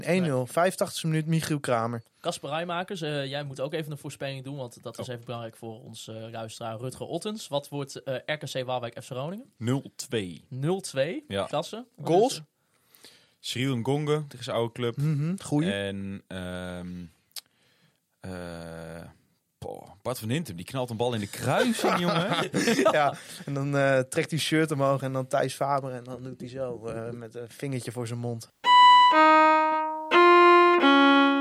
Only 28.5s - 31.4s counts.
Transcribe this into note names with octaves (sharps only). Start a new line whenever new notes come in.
B5
D#4
F4
C#4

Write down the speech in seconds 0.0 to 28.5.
1-0, 85e minuut, Michiel Kramer. Kasper Rijmakers, eh, jij moet ook even een voorspelling doen, want dat is even belangrijk voor ons eh luisteraar Rutger Ottens. Wat wordt eh, RKC Waalwijk FC Groningen? 0-2. 0-2, Ja. klasse. Goals? Is, eh, Cyril Ngonge tegen zijn oude club. Mhm, Goeie. En ehm eh, poh, Bart van Hintem, die knalt een bal in de kruising, jongen. ja. En dan eh, trekt hij shirt omhoog en dan Thijs Faber. En dan doet hij zo eh, met een vingertje voor zijn mond.